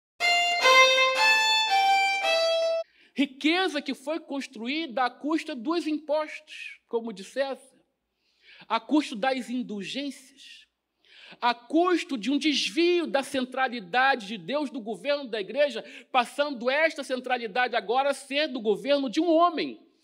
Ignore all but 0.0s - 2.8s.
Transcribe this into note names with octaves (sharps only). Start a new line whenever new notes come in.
F5
C5
A5
G5
E5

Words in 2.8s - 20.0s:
Riqueza que foi construída à custa dos impostos, como de César, a custo das indulgências, a custo de um desvio da centralidade de Deus do governo da igreja, passando esta centralidade agora a ser do governo de um homem,